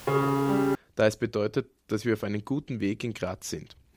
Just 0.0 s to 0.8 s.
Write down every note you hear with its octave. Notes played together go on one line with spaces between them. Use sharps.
C#3
G3